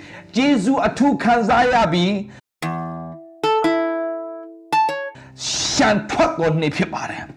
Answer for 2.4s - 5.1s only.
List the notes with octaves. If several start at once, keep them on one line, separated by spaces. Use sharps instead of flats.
E2
A4
E4
A5
C#5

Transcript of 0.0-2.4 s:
ဂျေဇုအထူးခံစားရပြီး